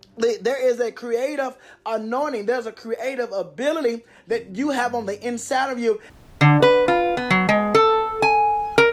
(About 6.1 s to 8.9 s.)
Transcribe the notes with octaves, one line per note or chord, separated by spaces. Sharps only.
D3
B4
F4
B3
F#3
G#3
A4
G#5
A#4